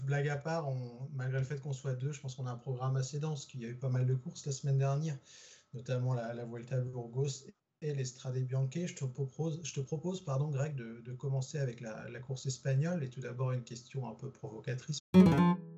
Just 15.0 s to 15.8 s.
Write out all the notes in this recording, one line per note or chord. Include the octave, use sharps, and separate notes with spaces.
F#3
G#3
E3
C#3
F3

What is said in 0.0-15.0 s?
blague à part, on, malgré le fait qu'on soit deux, je pense qu'on a un programme assez dense, qu'il y a eu pas mal de courses la semaine dernière, notamment la, la Vuelta Burgos et l'Estrade Bianche. Je te propose, je te propose pardon, Greg, de, de commencer avec la, la, course espagnole. Et tout d'abord, une question un peu provocatrice